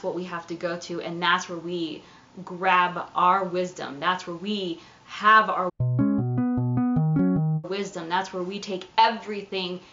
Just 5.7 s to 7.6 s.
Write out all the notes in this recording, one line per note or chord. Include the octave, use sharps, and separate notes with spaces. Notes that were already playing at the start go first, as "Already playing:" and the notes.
B2
G#3 C#4
B2
B3
B2
B3
D#3
F#3 C#4
D#3